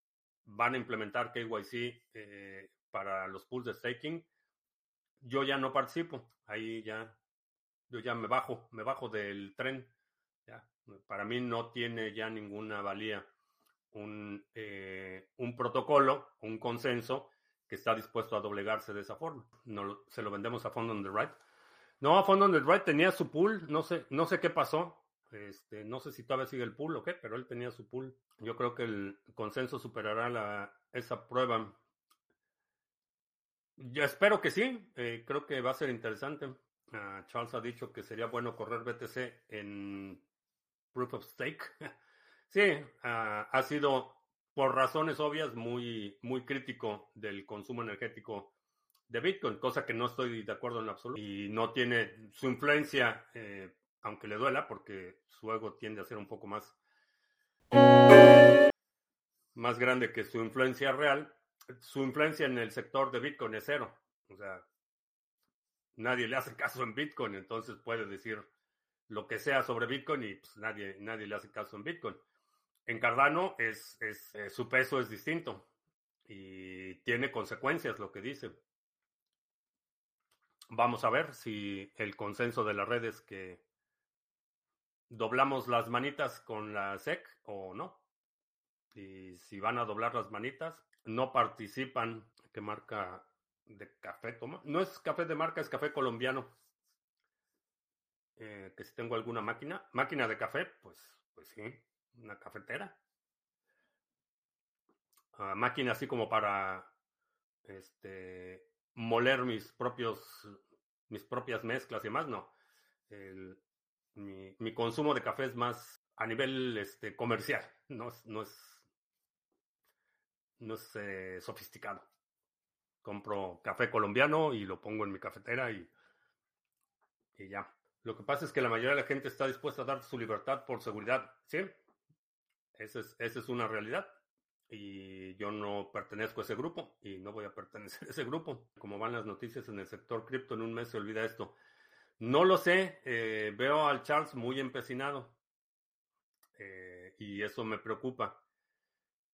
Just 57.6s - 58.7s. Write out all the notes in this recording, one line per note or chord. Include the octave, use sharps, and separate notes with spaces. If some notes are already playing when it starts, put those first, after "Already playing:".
B2 C#4
D4 F#4 G#4 D5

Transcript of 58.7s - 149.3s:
más grande que su influencia real, su influencia en el sector de Bitcoin es cero. O sea, nadie le hace caso en Bitcoin, entonces puede decir lo que sea sobre Bitcoin y pues, nadie, nadie le hace caso en Bitcoin. En Cardano es, es eh, su peso es distinto y tiene consecuencias lo que dice. Vamos a ver si el consenso de la red es que doblamos las manitas con la SEC o no. Y si van a doblar las manitas, no participan. ¿Qué marca de café toma? No es café de marca, es café colombiano. Eh, que si tengo alguna máquina. Máquina de café, pues, pues sí, una cafetera. Ah, máquina así como para este moler mis propios mis propias mezclas y demás, no. Mi, consumo de café es más a nivel este, comercial, no, no es, no es eh, sofisticado. Compro café colombiano y lo pongo en mi cafetera y, y ya. Lo que pasa es que la mayoría de la gente está dispuesta a dar su libertad por seguridad. Sí, esa es, esa es una realidad. Y yo no pertenezco a ese grupo y no voy a pertenecer a ese grupo. Como van las noticias en el sector cripto, en un mes se olvida esto. No lo sé, eh, veo al Charles muy empecinado eh, y eso me preocupa.